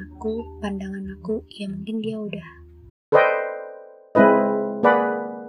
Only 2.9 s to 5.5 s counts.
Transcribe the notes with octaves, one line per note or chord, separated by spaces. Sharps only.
A4 B4 C5 D5 D#5 G5
G#3 C4 E4 B4 D#5
A#3 G#4 B4 D5 F#5 B5